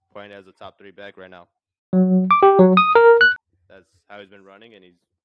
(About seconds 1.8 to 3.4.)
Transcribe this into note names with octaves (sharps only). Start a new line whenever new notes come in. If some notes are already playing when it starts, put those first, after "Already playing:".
F#3
D6
G4
F#3
D#6
A#4
F#6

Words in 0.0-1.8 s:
playing as a top three back right now.